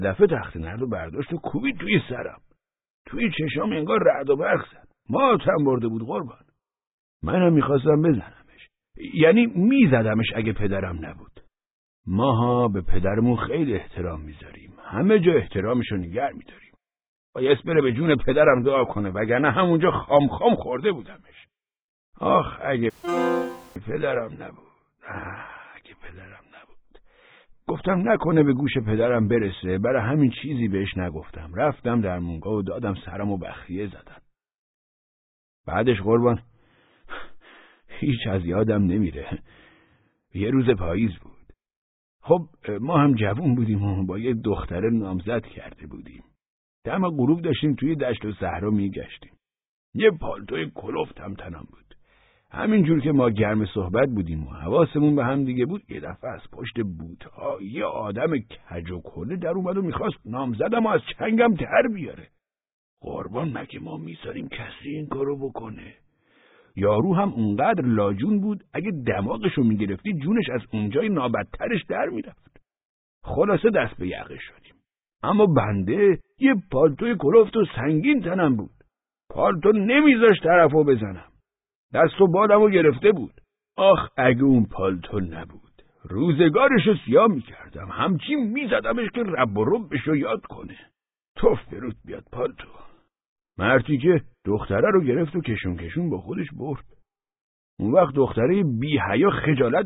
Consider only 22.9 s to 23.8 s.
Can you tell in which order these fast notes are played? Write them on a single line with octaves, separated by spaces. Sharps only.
F4 F3 C4 B3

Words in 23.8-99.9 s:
پدرم نبود. اگه پدرم نبود. گفتم نکنه به گوش پدرم برسه برای همین چیزی بهش نگفتم. رفتم در مونگا و دادم سرم و بخیه زدم. بعدش قربان هیچ از یادم نمیره. یه روز پاییز بود. خب ما هم جوون بودیم و با یه دختره نامزد کرده بودیم. دم غروب داشتیم توی دشت و صحرا میگشتیم. یه پالتوی کلفت هم تنم بود. همینجور که ما گرم صحبت بودیم و حواسمون به هم دیگه بود یه دفعه از پشت بوتها یه آدم کج و کنه در اومد و می‌خواست نامزدم و از چنگم در بیاره. قربان مگه ما می‌ذاریم کسی این کارو بکنه یارو هم اونقدر لاجون بود اگه دماغشو می‌گرفتی جونش از اونجای نابدترش در می‌رفت. خلاصه دست به یقه شدیم. اما بنده یه پالتوی کلفت و سنگین تنم بود. پالتو نمیذاش طرفو بزنم. دست و بالمو گرفته بود. آخ اگه اون پالتو نبود. روزگارشو سیاه می‌کردم. همچین میزدمش که رب و ربشو یاد کنه. توف برود بیاد پالتو. مرتی که دختره رو گرفت و کشون کشون با خودش برد. اون وقت دختره بی حیا خجالت